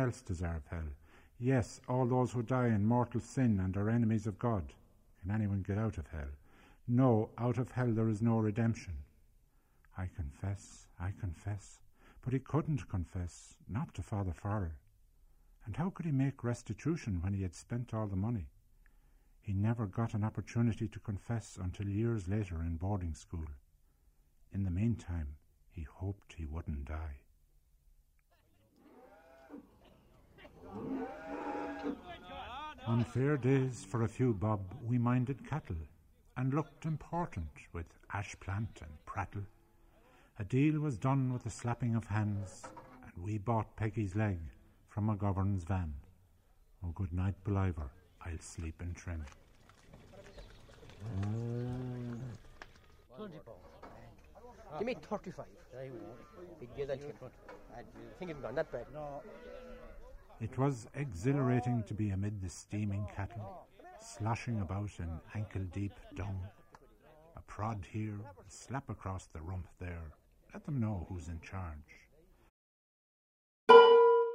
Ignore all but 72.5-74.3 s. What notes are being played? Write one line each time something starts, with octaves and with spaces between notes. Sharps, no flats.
A#4 B5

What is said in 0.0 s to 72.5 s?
else deserve hell? Yes, all those who die in mortal sin and are enemies of God. Can anyone get out of hell? No, out of hell there is no redemption. I confess, I confess. But he couldn't confess, not to Father Farrell. And how could he make restitution when he had spent all the money? He never got an opportunity to confess until years later in boarding school. In the meantime, he hoped he wouldn't die. On fair days for a few bob we minded cattle and looked important with ash plant and prattle. A deal was done with a slapping of hands, and we bought Peggy's leg from a McGovern's van. Oh, good night, Ballivor. I'll sleep in trim. Give me 35. I won't. Big I'll take it. I think it's gone that bad. No. It was exhilarating to be amid the steaming cattle, sloshing about in ankle deep dung. A prod here, a slap across the rump there. Let them know who's in charge.